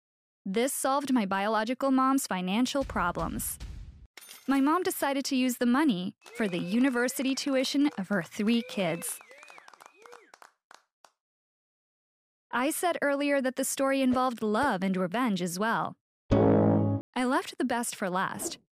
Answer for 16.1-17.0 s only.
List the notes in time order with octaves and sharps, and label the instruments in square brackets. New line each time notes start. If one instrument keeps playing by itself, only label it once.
[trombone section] A1 [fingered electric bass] G#2 G#3 C#4